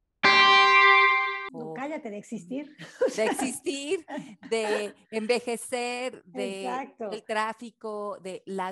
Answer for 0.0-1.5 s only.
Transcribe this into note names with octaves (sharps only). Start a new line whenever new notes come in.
G4 C6